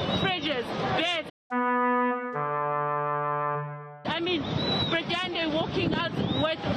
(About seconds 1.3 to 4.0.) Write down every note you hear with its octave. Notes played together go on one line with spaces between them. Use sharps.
B3
D3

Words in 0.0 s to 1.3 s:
fridges, beds.